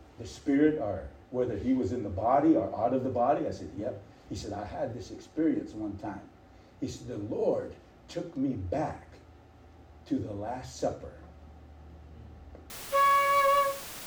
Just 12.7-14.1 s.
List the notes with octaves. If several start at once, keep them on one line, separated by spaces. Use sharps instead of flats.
C#5